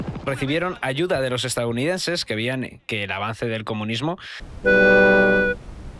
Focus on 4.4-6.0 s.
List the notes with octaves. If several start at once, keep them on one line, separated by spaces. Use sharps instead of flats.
B1 G3 B4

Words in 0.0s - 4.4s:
Recibieron ayuda de los estadounidenses que veían que el avance del comunismo